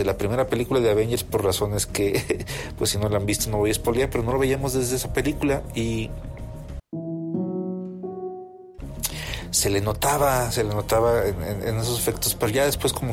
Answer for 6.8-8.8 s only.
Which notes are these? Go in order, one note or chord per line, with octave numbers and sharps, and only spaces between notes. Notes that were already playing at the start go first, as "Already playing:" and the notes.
E3
F#3
F#4